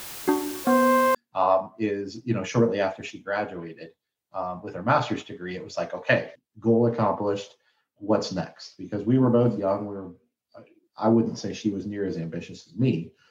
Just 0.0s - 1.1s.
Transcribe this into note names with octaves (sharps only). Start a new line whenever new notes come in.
D4 F#4
B3 C5